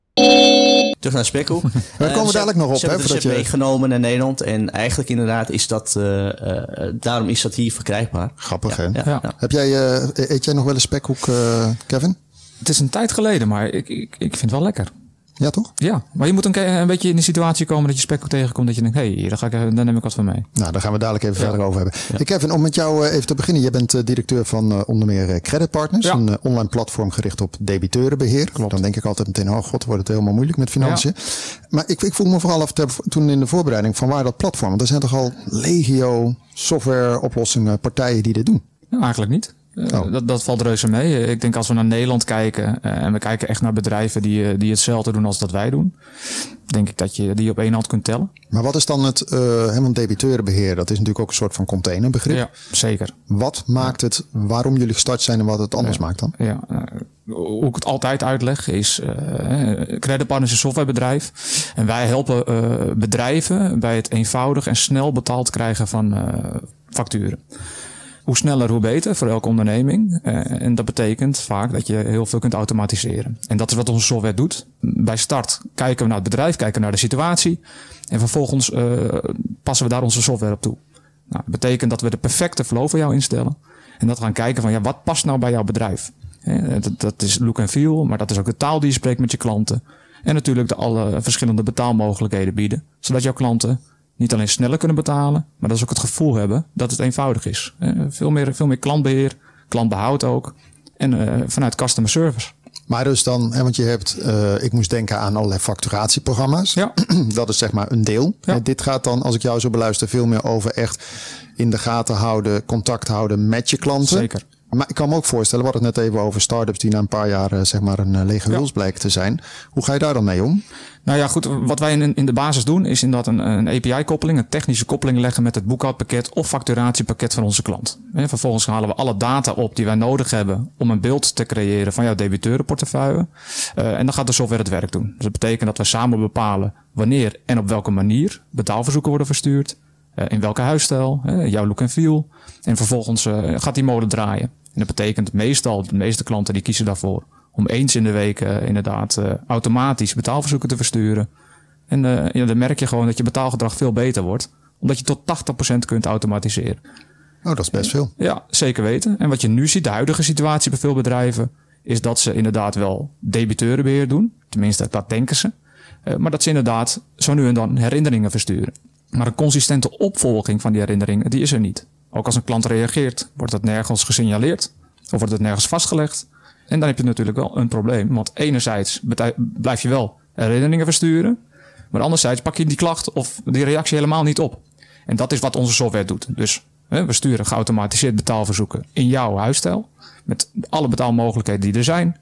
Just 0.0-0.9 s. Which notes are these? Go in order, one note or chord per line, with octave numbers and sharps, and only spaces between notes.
A3 C4 D4 B4 C#5 F#5